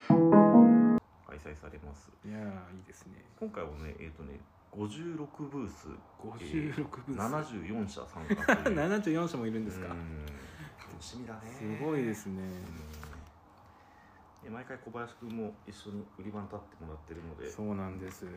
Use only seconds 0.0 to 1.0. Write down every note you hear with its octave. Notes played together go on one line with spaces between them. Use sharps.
E3
G#3
A#3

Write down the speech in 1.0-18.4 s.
開催されますいやーいいですね。今回はねえっ、とね 56ブース56ブース。74社参加という74 社もいるんですか。うん楽しみだねすごいですね。で毎回小林君も一緒に売り場に立ってもらってるのでそうなんです。